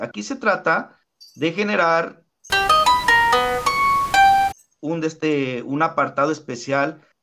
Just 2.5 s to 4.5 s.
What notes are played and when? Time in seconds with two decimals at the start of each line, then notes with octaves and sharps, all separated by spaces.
2.52 G4
2.69 D#5
2.86 B5
3.08 A#4
3.32 B3
3.66 C#6
4.14 G5